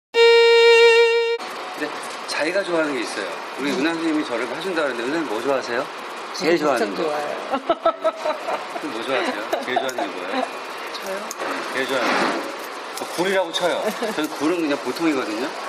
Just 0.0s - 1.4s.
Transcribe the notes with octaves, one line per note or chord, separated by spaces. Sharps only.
A#4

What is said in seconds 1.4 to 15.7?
근데 자기가 좋아하는 게 있어요. 우리 은하 선생님이 저를 해준다 그러는데 은하 선생님 뭐 좋아하세요? 제일 좋아하는 거. 좋아요. 뭐 좋아하세요? 제일 좋아하는 게 뭐예요? 저요? 제일 좋아하는 거. 어, 굴이라고 쳐요. 저는 굴은 그냥 보통이거든요.